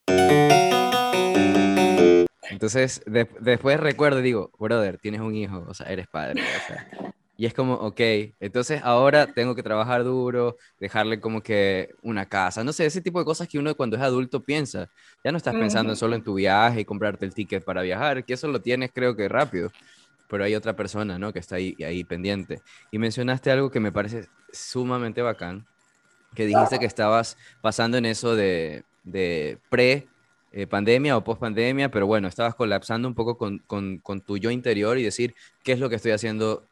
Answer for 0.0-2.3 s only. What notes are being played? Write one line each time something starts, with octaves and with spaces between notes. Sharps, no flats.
F#2
F#5
D3
F#3 F5
B3
B3
F#3
G2
G2
F#3
F2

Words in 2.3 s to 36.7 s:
Entonces, después recuerdo y digo, brother, tienes un hijo, o sea, eres padre. O sea, y es como, ok, entonces ahora tengo que trabajar duro, dejarle como que una casa, no sé, ese tipo de cosas que uno cuando es adulto piensa. Ya no estás pensando solo en tu viaje y comprarte el ticket para viajar, que eso lo tienes creo que rápido, pero hay otra persona, ¿no? Que está ahí, ahí pendiente. Y mencionaste algo que me parece sumamente bacán, que dijiste que estabas pasando en eso de, de pre eh, pandemia o post pandemia, pero bueno, estabas colapsando un poco con, con, con, tu yo interior y decir, ¿qué es lo que estoy haciendo?